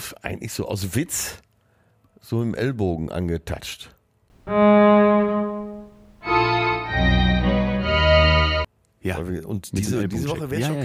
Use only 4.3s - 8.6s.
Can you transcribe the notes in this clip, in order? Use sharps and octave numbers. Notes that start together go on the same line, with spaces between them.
G#3
A#1 E4 F4 A4 D#6 C#7
B1 F2 F#3 D#5 G5 A#6
B2 G3 D#4 B4 C#5
D#2 D#5 B5 F6 C#7